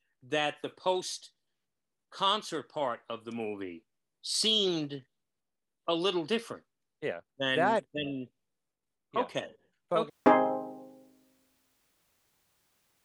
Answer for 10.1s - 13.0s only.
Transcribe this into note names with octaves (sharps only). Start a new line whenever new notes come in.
C4 D#4 G#4 C5